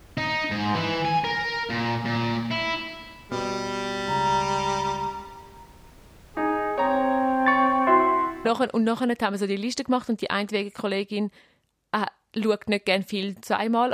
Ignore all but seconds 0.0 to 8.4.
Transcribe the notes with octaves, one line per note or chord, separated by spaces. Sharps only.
D#4
G#2
E3
G#5
A#4
A#2
A#2
E4
B2 G3
C#2 A#5
D#4 G#4
C4 C#5 A#5
C#6 A6
E4 F#4 E5 C6